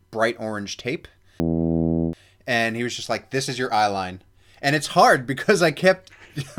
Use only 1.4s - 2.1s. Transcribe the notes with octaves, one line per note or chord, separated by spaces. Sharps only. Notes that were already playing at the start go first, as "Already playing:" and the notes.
Already playing: E2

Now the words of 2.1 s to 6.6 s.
And he was just like, this is your eye line. And it's hard because I kept...